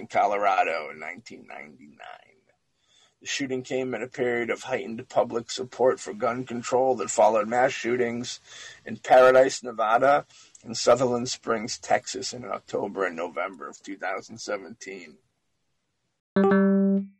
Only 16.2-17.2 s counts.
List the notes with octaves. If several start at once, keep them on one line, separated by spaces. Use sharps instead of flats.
G3
G4
G3